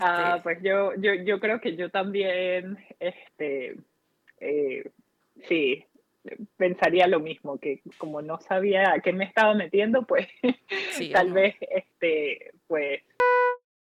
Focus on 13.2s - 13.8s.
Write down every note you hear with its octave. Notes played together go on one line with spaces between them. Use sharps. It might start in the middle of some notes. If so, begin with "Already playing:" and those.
Already playing: B4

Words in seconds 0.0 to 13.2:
Ah, pues yo, yo, yo creo que yo también, este, eh, sí, pensaría lo mismo, que como no sabía a qué me estaba metiendo, pues tal vez, este, pues